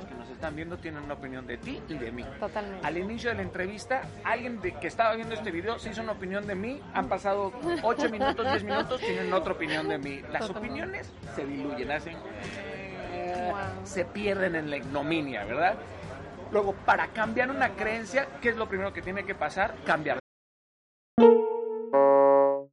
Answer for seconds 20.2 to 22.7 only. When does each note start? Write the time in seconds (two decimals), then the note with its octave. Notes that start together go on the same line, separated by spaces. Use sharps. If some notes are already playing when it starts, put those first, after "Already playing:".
21.18 A#3 A4 A#4
21.93 C#3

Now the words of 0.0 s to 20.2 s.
que nos están viendo tienen una opinión de ti y de mí. Totalmente. Al inicio de la entrevista, alguien de, que estaba viendo este video se hizo una opinión de mí. Han pasado 8 minutos, 10 minutos, tienen otra opinión de mí. Las Totalmente. opiniones se diluyen, hacen. Wow. Se pierden en la ignominia, ¿verdad? Luego, para cambiar una creencia, ¿qué es lo primero que tiene que pasar? Cambiar